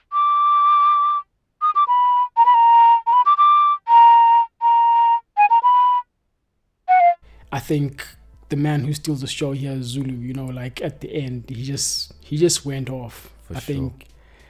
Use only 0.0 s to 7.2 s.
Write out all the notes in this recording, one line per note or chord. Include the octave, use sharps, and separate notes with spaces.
D6
D#6
D6
B5
A#5
B5
A#5
A#5
B5
D6
D6
A#5
A#5
G#5
A#5
B5
F#5
F5